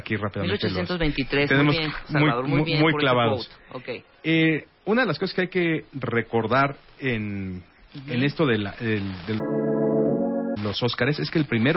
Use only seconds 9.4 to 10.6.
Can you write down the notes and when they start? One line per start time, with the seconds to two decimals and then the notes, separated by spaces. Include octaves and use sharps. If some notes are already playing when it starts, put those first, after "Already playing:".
Already playing: D3 F3 A3 C#4 E4
10.06 F#3 A#3 C#4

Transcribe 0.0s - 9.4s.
aquí rápidamente. los- 1823, Tenemos muy bien, muy- Salvador, muy, muy- bien. clavados. quote. Ok. Eh, una de las cosas que hay que recordar en, en esto de, la- de